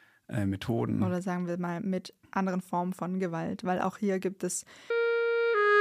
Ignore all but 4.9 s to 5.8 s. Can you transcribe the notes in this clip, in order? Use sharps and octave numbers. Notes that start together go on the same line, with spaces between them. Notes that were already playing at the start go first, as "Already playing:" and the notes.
Already playing: A#4
G#4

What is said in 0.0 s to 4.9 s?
äh, Methoden. Oder sagen wir mal mit anderen Formen von Gewalt, weil auch hier gibt es,